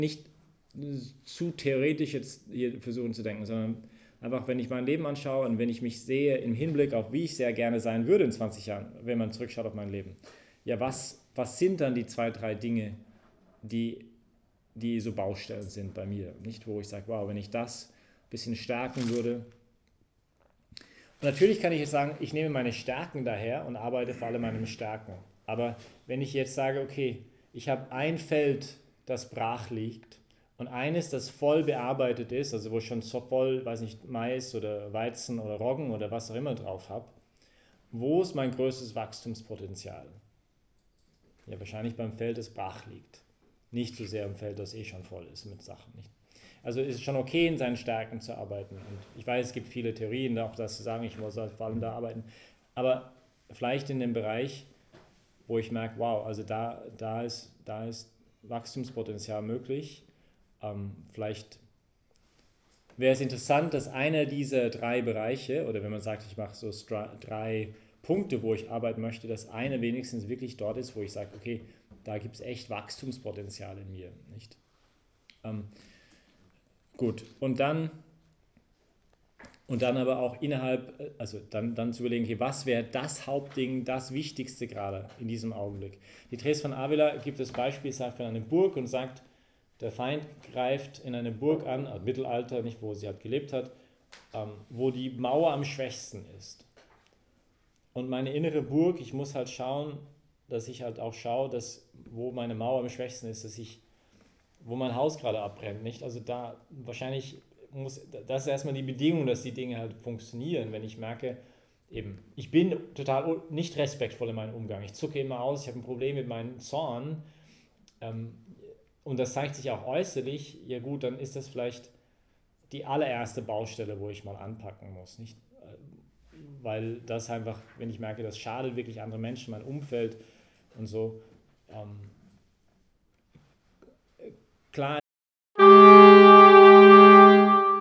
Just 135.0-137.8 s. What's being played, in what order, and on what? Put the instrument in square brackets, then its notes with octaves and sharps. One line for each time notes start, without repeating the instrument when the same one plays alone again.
[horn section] G#3 G4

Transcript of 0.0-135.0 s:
nicht zu theoretisch jetzt hier versuchen zu denken, sondern einfach, wenn ich mein Leben anschaue und wenn ich mich sehe im Hinblick auf, wie ich sehr gerne sein würde in 20 Jahren, wenn man zurückschaut auf mein Leben. Ja, was, was sind dann die zwei, drei Dinge, die, die so Baustellen sind bei mir? Nicht, wo ich sage, wow, wenn ich das ein bisschen stärken würde. Und natürlich kann ich jetzt sagen, ich nehme meine Stärken daher und arbeite vor allem an meinen Stärken. Aber wenn ich jetzt sage, okay, ich habe ein Feld, das brach liegt und eines, das voll bearbeitet ist, also wo ich schon so voll, weiß nicht, Mais oder Weizen oder Roggen oder was auch immer drauf habe, wo ist mein größtes Wachstumspotenzial? Ja, wahrscheinlich beim Feld, das brach liegt. Nicht so sehr im Feld, das eh schon voll ist mit Sachen. Nicht? Also ist es schon okay, in seinen Stärken zu arbeiten. Und ich weiß, es gibt viele Theorien, auch das zu sagen, ich muss vor allem da arbeiten. Aber vielleicht in dem Bereich, wo ich merke, wow, also da, da, ist, da ist Wachstumspotenzial möglich. Ähm, vielleicht wäre es interessant, dass einer dieser drei Bereiche, oder wenn man sagt, ich mache so drei Punkte, wo ich arbeiten möchte, dass einer wenigstens wirklich dort ist, wo ich sage, okay, da gibt es echt Wachstumspotenzial in mir. Nicht? Ähm, gut, und dann und dann aber auch innerhalb, äh, also dann, dann zu überlegen, okay, was wäre das Hauptding, das Wichtigste gerade in diesem Augenblick. Die Tres von Avila gibt das Beispiel, sagt von einer Burg und sagt, der Feind greift in eine Burg an, also Mittelalter, nicht wo sie halt gelebt hat, ähm, wo die Mauer am schwächsten ist. Und meine innere Burg, ich muss halt schauen, dass ich halt auch schaue, dass wo meine Mauer am schwächsten ist, dass ich, wo mein Haus gerade abbrennt, nicht? Also da wahrscheinlich muss, das ist erstmal die Bedingung, dass die Dinge halt funktionieren. Wenn ich merke, eben, ich bin total nicht respektvoll in meinem Umgang. Ich zucke immer aus, ich habe ein Problem mit meinem Zorn. Ähm, und das zeigt sich auch äußerlich. Ja, gut, dann ist das vielleicht die allererste Baustelle, wo ich mal anpacken muss. Nicht? Weil das einfach, wenn ich merke, das schadet wirklich andere Menschen, mein Umfeld und so. Ähm, Klar